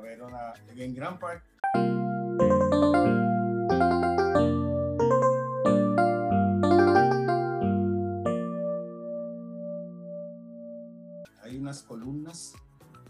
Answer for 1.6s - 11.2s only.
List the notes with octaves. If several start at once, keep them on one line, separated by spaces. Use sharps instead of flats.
G5
C3 G3 A#3 F4 F5
F2 D3 G3 A#3 C5
C5
C5
D4 D5
D4 D5
F4 F5
A#2 G3 A#3
F2 F3 C4 G4 G5
F4 F5
F4 F5
F4 F5
G4 G5
F2 C3 A#3 D4 D5
C3 A#3 A#4
C5
C5
A#2 G3 A#3 D4 D5
F4 F5
G2 G3 A#3
D4 D5
F4 F5
G4 G5
F4 F5
C3 A#3 G4 G5
G4 G5
F4 F5
G2 G3 A#3
F3 A#3 D5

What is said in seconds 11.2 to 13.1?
hay unas columnas,